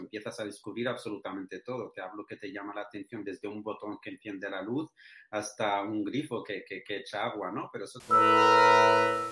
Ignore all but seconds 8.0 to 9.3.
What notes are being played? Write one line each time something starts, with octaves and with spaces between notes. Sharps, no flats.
A2 A#4 B4 E6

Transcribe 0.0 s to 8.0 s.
empiezas a descubrir absolutamente todo. Te hablo que te llama la atención desde un botón que enciende la luz hasta un grifo que, que, echa agua, ¿no? Pero eso